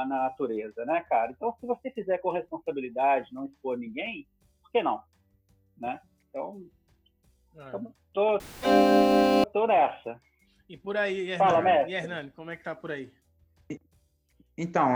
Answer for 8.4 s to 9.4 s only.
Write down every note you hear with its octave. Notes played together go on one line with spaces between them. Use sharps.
G#3 C4 D4 G4 D5 F5